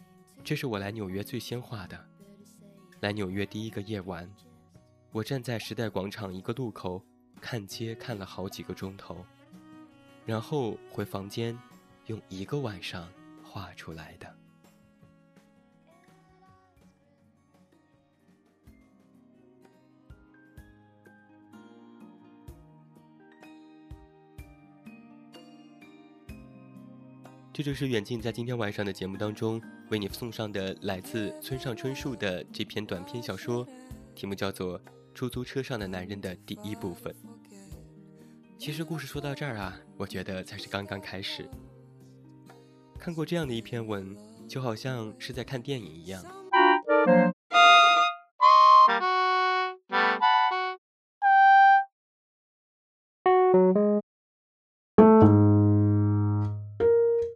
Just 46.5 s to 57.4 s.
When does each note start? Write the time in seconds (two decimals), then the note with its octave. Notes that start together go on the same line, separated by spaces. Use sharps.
46.53 D4 F4 F#4 G5 A#5 B5
46.87 D#4 A4 A#4 D5
47.06 F3 F#3 A#3 D4 C5
47.52 F5 D#6
48.42 D#5 C6 C#6
48.88 G3 A#3
49.00 F#4
49.92 G3 A3 B3
50.22 F#5 A5 B5
50.51 F#4
51.24 G5
53.26 F#4
53.54 F#3
53.75 G#3
54.98 A3
55.21 G#2
56.80 A#4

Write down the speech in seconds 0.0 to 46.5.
：“这是我来纽约最先画的。来纽约第一个夜晚。”我站在时代广场一个路口，看街看了好几个钟头，然后回房间，用一个晚上画出来的。这就是远近在今天晚上的节目当中为你送上的来自村上春树的这篇短篇小说，题目叫做。出租车上的男人的第一部分。其实故事说到这儿啊，我觉得才是刚刚开始。看过这样的一篇文，就好像是在看电影一样，